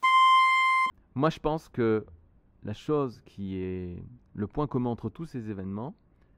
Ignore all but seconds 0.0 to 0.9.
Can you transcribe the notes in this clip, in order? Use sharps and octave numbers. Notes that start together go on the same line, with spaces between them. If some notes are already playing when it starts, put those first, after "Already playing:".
C6